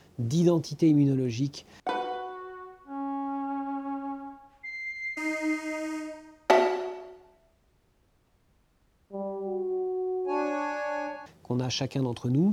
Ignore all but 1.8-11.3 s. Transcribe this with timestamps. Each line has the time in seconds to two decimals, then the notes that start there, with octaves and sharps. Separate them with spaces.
1.87 F#4 B4 F#5
2.87 C#4
4.64 C7
5.17 D#4
6.50 F#4 E5 A5
9.12 G3
9.47 F#4
10.27 D4 C#5 G#5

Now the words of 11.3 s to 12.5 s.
qu'on a chacun d'entre nous.